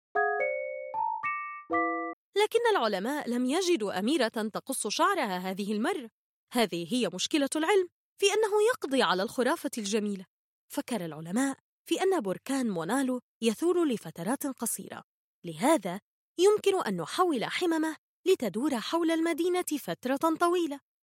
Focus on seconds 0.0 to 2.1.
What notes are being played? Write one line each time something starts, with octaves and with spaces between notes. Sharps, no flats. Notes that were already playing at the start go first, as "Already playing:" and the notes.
G#4 F5 F#5 D#6 G#6
C5 D5 C#7
A5 A#5
D6 A#6 C#7 E7
E4 B4 F5 D6 B6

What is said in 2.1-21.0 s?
لكن العلماء لم يجدوا أميرة تقص شعرها هذه المرة. هذه هي مشكلة العلم في أنه يقضي على الخرافة الجميلة. فكر العلماء في أن بركان مونالو يثور لفترات قصيرة. لهذا يمكن أن نحول حممه لتدور حول المدينة فترة طويلة